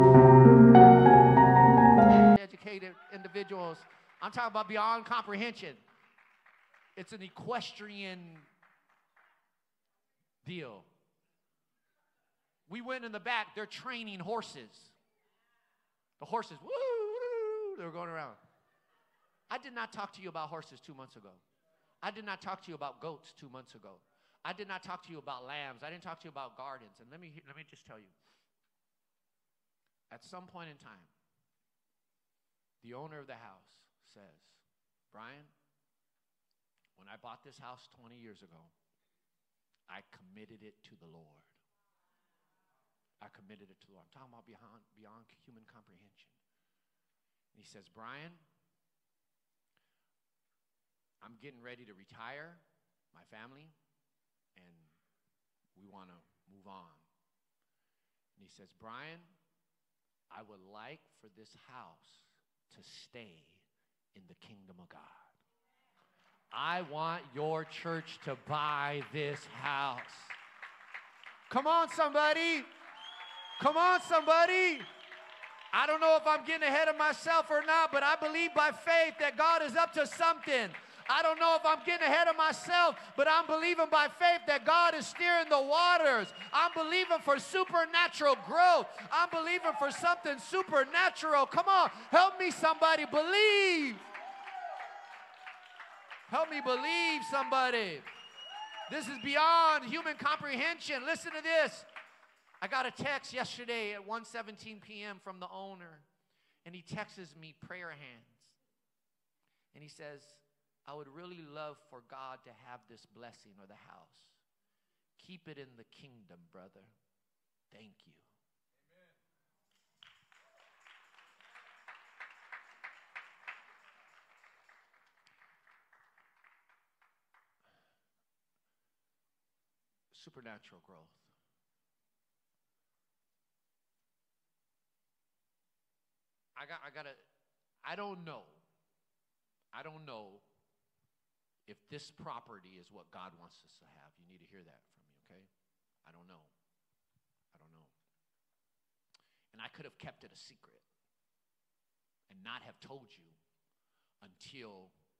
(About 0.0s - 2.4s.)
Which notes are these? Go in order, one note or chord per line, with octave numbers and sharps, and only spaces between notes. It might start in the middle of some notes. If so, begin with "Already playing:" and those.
Already playing: C3 F#3 A#5
C3
A#3
F#3 F#5
C3 G#5
C3 A#5
A#5
A#3
G#5
G#3 F5